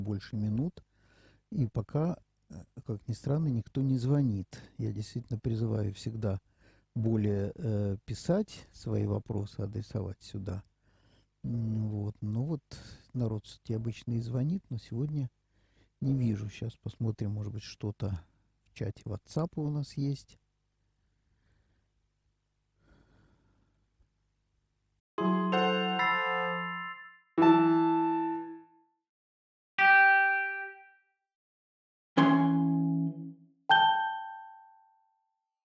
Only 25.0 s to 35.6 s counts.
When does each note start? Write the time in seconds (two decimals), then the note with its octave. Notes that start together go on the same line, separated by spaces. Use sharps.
25.18 F#3 E4 G#4 C6
25.52 A4 C5 F#5 F7
25.99 F3 B5 E6 A6 C7
27.38 E3 A5
29.79 G4
32.17 E3 C#4 G#5 C6
33.69 G5 A5 G6 G7